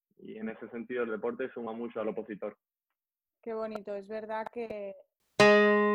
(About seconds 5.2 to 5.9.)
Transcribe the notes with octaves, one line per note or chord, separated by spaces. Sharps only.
G#3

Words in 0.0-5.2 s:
Y en ese sentido el deporte suma mucho al opositor. Qué bonito, es verdad que,